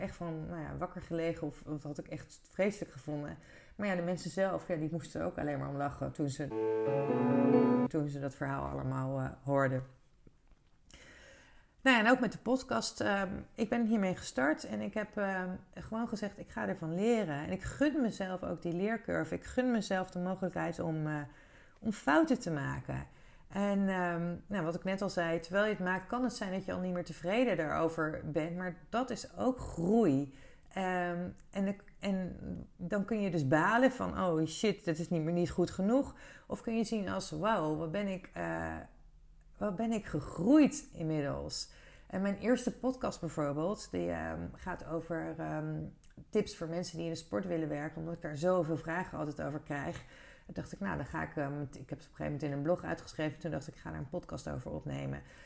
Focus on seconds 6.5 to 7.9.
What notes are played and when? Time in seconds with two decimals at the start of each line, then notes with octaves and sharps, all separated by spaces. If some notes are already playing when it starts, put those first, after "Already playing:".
Already playing: A2 A3
6.86 C#3 C#4
7.08 B2 B3
7.30 C#3 C#4
7.41 A3
7.53 B2 B3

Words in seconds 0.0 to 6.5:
echt van nou ja, wakker gelegen of, of had ik echt vreselijk gevonden. Maar ja, de mensen zelf, ja, die moesten ook alleen maar om lachen toen ze,